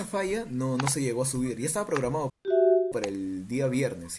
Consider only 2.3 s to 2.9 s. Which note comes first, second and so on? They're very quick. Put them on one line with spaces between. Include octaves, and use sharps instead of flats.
G4 F#4 E5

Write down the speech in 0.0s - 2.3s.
falla no, no se llegó a subir. Ya estaba programado